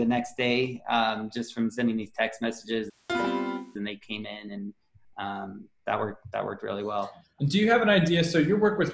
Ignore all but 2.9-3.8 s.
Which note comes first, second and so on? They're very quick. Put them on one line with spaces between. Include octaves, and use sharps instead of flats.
F4 B3 G3 C4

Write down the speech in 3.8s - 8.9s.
and they came in, and um, that worked. That worked really well. Do you have an idea? So you work with